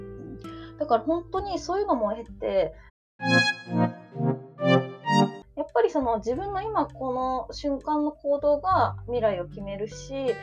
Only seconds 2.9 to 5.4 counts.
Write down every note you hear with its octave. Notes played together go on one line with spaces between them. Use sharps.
A#2 F3 C4 G#5
A#2 F3 A#3 D#4
C3 D#3 A#3
C3 F3 C4 D5
D3 G3 A#3 A#5